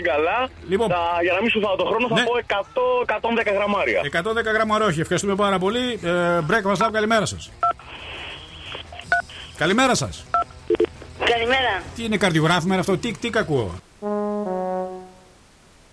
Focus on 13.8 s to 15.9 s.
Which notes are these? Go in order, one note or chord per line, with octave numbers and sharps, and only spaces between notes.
G#3
F#3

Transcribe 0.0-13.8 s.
καλά. Λοιπόν. Θα, για να μην σου φάω το χρόνο, θα Ναι. πω 100-110 γραμμάρια. 110 γραμμάρια, όχι. Ευχαριστούμε πάρα πολύ. Ε, Breakfast Lab, καλημέρα σας. Καλημέρα σας. Καλημέρα. Τι είναι καρδιογράφημα αυτό, τι, τι ακούω.